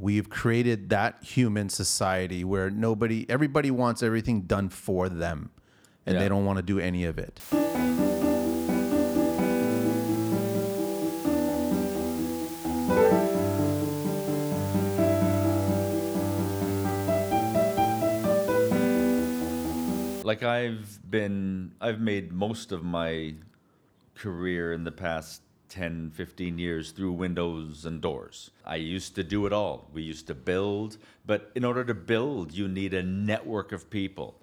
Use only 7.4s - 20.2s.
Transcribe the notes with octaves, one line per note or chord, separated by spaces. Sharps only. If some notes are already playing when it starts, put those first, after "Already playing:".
E3 D4
E2 B3
G3 D4
E2 D4
E3
G3 B3
E2 D4
E3 D4
G3 B3
A2
E3
A2
G3
G3
E3
E3
E2 D4
E2
G3
E2
E3
E3
E2
G3 B4
A4
G4
G3 E4
G2
D3
D3
G3
D3
G2
G3
G2 E4
G2
E3
G3
E3
G2
G3
G2
G3 G4
G3 E5
A2 G5
G3 E5
A2 G5
A2 E5
G3 D5
A2 B4
G3 B3
E2
E2
E2
E2
G3